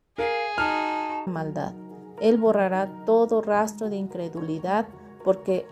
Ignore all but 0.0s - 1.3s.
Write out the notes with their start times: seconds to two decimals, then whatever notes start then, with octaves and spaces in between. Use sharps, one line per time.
0.18 G#4 A#4 F5
0.58 D#4 F#4 A5 F6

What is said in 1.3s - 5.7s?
maldad. Él borrará todo rastro de incredulidad porque